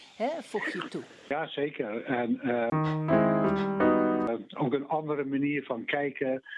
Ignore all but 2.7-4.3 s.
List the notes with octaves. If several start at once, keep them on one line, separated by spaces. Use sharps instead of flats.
D#3
G#3 C4 E4
G3
B3 D#4 F#4